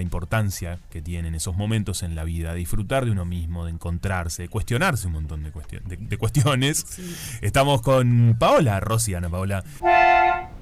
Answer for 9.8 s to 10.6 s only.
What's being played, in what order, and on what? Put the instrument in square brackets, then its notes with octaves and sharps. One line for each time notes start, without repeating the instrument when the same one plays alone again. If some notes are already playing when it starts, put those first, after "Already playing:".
[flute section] F4 E5 F#5 A5